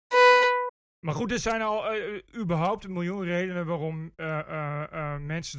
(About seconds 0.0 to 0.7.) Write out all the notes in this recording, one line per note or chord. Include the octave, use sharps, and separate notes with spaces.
B4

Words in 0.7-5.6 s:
Maar goed, er zijn al eh, überhaupt een miljoen redenen waarom eh, eh, eh, mensen